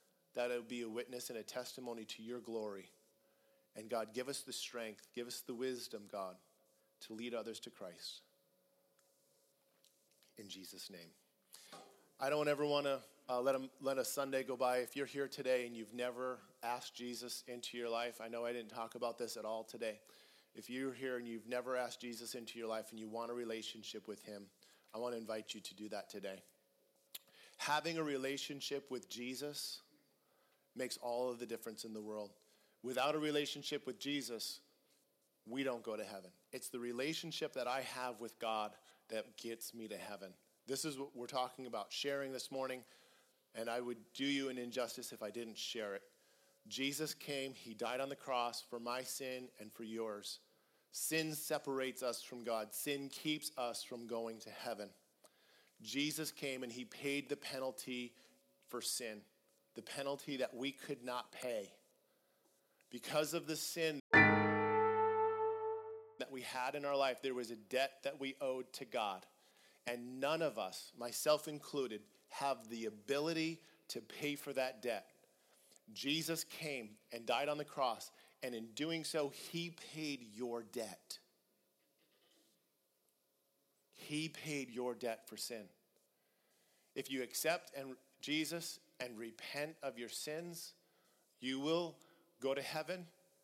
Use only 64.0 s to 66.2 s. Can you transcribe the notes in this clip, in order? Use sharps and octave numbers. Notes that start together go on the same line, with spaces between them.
G#2 D#3 A4 A6 B6 D7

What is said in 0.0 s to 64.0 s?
That it would be a witness and a testimony to your glory. And God, give us the strength, give us the wisdom, God, to lead others to Christ. In Jesus' name. I don't ever want to uh, let, them, let a Sunday go by. If you're here today and you've never asked Jesus into your life, I know I didn't talk about this at all today. If you're here and you've never asked Jesus into your life and you want a relationship with him, I want to invite you to do that today. Having a relationship with Jesus makes all of the difference in the world. Without a relationship with Jesus, we don't go to heaven. It's the relationship that I have with God that gets me to heaven. This is what we're talking about sharing this morning, and I would do you an injustice if I didn't share it. Jesus came, He died on the cross for my sin and for yours. Sin separates us from God, sin keeps us from going to heaven. Jesus came and He paid the penalty for sin, the penalty that we could not pay. Because of the sin